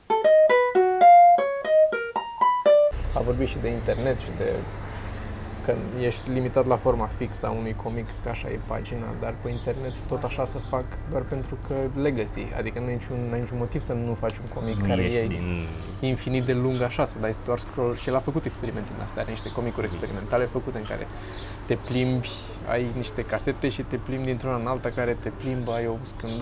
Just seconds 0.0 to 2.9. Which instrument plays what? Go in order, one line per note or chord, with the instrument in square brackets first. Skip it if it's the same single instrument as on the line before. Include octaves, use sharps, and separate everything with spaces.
[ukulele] A4
D#5
B4
F#4
F5
C#5
D#5
A#4
A#5
B5
D5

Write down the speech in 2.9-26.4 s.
a vorbit și de internet și de că ești limitat la forma fixă a unui comic, că așa e pagina, dar pe internet tot așa să fac doar pentru că legacy, adică nu ai niciun, n-ai niciun motiv să nu faci un comic Nu care ieși e din... infinit de lung așa, să dai doar scroll. Și el a făcut experimente din astea, are niște comicuri experimentale făcute în care te plimbi, ai niște casete și te plimbi dintr-una în alta care te plimbă, ai o scând